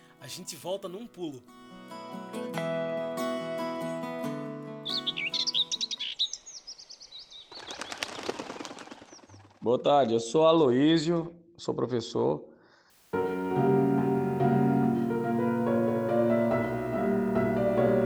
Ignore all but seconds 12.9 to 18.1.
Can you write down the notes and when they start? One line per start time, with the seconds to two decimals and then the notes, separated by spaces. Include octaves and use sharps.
13.13 F#2 A#4
13.51 F#4
13.56 C#3 G3 A#3 G4
13.98 F#2 G4
14.40 C#3 G3 A#3 F#4
14.82 A#1
15.10 A#4
15.24 A#2 A#3
15.38 B4
15.66 A#1 C#5
15.88 C#5
16.08 A#2 A#3 D5
16.30 E5
16.51 B1 E5
16.92 B2 G3 A#3 E5
17.35 B1 E5
17.56 D5
17.77 B2 G3 A#3 C#5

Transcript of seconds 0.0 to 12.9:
A gente volta num pulo. Boa tarde, eu sou Aloísio, sou professor.